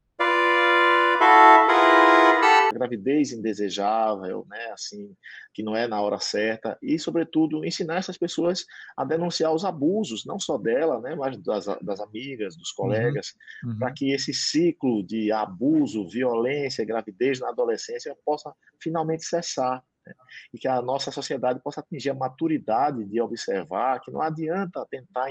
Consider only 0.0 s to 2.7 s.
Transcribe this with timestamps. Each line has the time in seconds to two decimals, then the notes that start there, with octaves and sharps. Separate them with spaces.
0.20 F4 B4 D5 F5
1.21 E4 F#4 A4 E5 F5
1.68 E4 F4 G#4 A#4 B4 F#5
2.42 G4 A4 F#5 B5 E6 F#6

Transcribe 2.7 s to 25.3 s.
a gravidez indesejável, né, assim, que não é na hora certa, e, sobretudo, ensinar essas pessoas a denunciar os abusos, não só dela, né, mas das, das amigas, dos colegas, uhum. Uhum. para que esse ciclo de abuso, violência, gravidez na adolescência possa finalmente cessar né? e que a nossa sociedade possa atingir a maturidade de observar que não adianta tentar